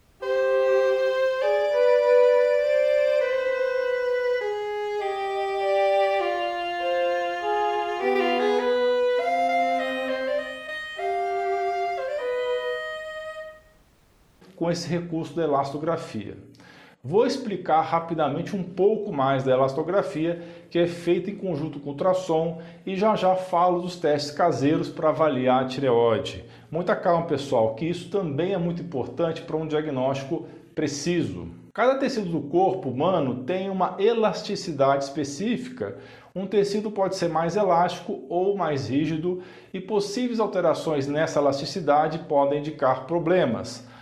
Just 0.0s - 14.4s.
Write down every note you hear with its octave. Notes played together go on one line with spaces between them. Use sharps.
G4 C5
G#4 D5
B4
B4
C5
B4
G#4
G4 D#5
D5
F4
C5
G#4
B3 G4
G4
F4
G#4
B4
C4 F5
F5
D#5
C5
D5
D#5
D#5
G4 F5
C5
D5
B4 D#5